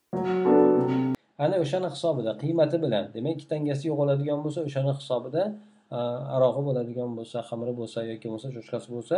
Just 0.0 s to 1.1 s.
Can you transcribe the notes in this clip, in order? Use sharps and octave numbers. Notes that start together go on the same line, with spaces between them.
F#3
B3 D4 F#4 A4
C3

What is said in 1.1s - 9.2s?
Ana o'shani hisobida qiymati bilan demak ikki tangasi yo'qoladigan bo'lsa o'shani hisobida arog'i bo'ladigan bo'lsa xamiri bo'lsa yoki bo'lmasa cho'chqasi bo'lsa